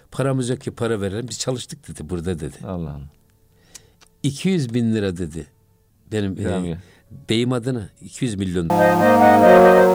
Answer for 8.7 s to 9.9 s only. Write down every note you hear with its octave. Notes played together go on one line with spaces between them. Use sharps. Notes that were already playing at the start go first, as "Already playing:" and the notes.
Already playing: G#2 F3
C5 D#5
A#3 C5 D#5
D#5 F#5
F#3 C5 D#5
C5 D#5
C5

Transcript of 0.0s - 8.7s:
Paramız yok ki para verelim. Biz çalıştık dedi burada dedi. Allah Allah. 200 bin lira dedi. Benim e, beyim adına 200 milyon